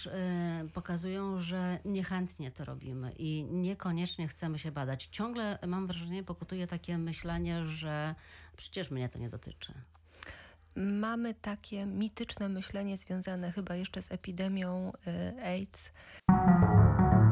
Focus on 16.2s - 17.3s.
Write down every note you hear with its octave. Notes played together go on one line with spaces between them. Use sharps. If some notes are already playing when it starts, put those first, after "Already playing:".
F#3
F3
G#2
D2
F#3
A2